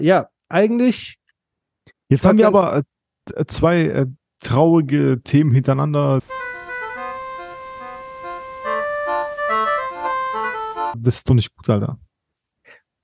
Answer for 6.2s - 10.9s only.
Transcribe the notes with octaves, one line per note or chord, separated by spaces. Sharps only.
C5
B4
F4
B4
A4
B4
B3 C5
F4
B3
F4
A3 D5
D4 F4
D5
A3 E5
D5
C5
D4 F4
C5
A3 A4
B4
A4
D4 F4 A4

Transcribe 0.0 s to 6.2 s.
Ja, eigentlich. Jetzt haben wir aber äh, zwei äh, traurige Themen hintereinander.